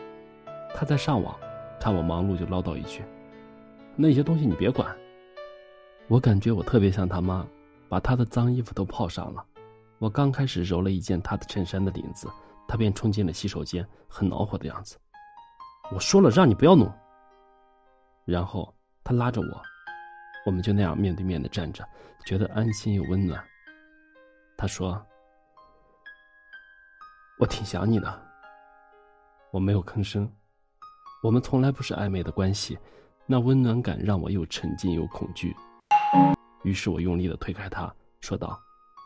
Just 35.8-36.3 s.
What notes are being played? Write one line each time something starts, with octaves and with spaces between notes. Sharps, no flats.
G#5
D#3 F#3 C#4